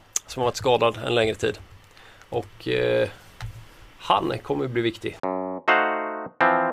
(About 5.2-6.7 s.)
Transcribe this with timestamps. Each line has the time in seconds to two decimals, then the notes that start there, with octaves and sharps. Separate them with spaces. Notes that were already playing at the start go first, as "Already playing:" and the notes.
5.23 F#2
5.68 A3 D#4 F#4 C5 F5 F#5
6.41 E3 F3 C4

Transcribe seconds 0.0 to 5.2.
Som har varit skadad en längre tid. Och eh, han kommer bli viktig.